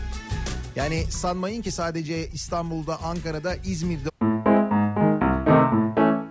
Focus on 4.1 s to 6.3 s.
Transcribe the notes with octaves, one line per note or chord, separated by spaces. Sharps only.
A2
G#3 C4 E4
G#2
D#3 G#3
C2
C3 D#3 A3 D#4
A2
E3 A3 C#4